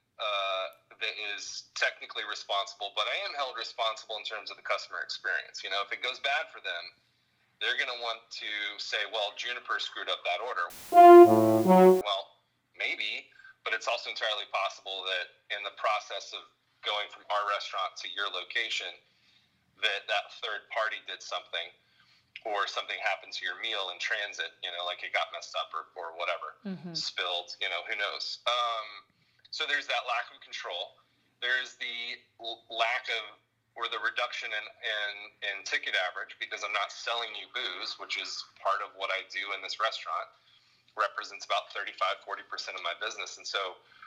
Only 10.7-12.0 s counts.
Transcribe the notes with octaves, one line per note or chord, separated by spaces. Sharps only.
F4
A2
F#3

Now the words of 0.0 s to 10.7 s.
uh, that is technically responsible, but I am held responsible in terms of the customer experience. You know, if it goes bad for them, they're going to want to say, well, Juniper screwed up that order.